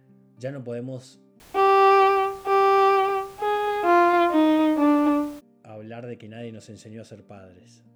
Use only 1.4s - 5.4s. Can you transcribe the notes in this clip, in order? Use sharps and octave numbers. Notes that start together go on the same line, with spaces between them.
G4
G4
G#4
F4
D#4
D4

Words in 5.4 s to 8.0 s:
hablar de que nadie nos enseñó a ser padres.